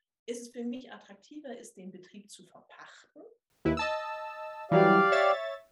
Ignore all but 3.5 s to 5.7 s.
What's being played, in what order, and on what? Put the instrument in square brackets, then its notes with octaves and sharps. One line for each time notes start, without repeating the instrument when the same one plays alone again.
[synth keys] D#2 E4 B4
D#5 A5 E6
[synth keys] E3 F#3 G3 [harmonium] G4 D5 F5
[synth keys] C#5 E5 A6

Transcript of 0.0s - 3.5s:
ist es für mich attraktiver, ist den Betrieb zu verpachten,